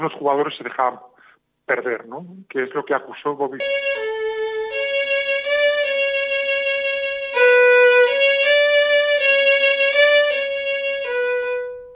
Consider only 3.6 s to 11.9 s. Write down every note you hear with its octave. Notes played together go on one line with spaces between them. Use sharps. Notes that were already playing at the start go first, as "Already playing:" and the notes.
Already playing: C#5
A4
C#5
D5
C#5
B4
C#5
D5
C#5
D5
C#5
B4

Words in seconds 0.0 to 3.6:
unos jugadores se dejaban perder, ¿no? Que es lo que acusó Bobby